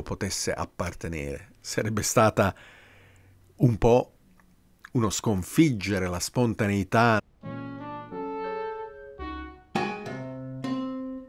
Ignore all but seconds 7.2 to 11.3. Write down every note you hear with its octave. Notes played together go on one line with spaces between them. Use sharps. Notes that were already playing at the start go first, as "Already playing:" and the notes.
A#2 E3 G#3 C#4
D4
F#3 C#4 A4
G#4 C#5 G6
C#2 D#4 F#4
G#3 F#4 G5 G#5
C3
C4